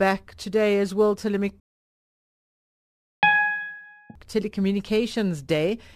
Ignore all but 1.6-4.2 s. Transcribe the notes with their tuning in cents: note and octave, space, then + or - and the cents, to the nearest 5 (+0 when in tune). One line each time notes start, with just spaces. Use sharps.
G#5 +5